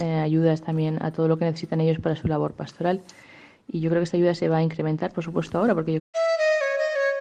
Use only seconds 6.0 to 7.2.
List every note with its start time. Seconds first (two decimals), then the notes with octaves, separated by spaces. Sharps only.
6.15 E5
6.38 D#5
6.61 C#5
6.78 D#5
6.96 C#5